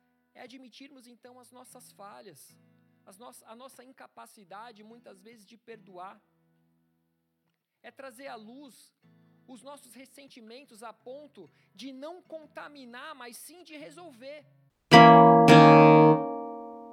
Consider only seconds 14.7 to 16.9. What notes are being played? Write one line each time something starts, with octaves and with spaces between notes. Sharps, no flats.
E3 A#3 C#4 B5
D#3 A#3 C#4